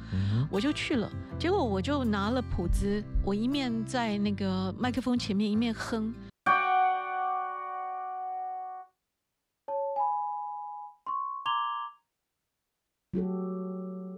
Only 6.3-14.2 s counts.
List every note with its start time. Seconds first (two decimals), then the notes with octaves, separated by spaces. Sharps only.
6.46 F#4 D5 F#5 G5
9.68 C#5 A5
9.96 G#5 B5
11.07 C6 C#6
11.46 A#5 C6 D6 G#6 F7 G7
13.14 F#3 F#4 G4 A4